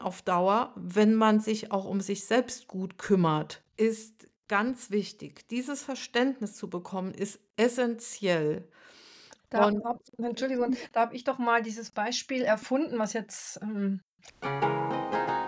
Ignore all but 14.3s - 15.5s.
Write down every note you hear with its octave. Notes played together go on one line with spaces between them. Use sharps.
C#3 C#4 D5 F#5
C#3 E3 G#3 A#4
C4 D#5
D#4 F4 G#4 C5
D#4 F#4 G#4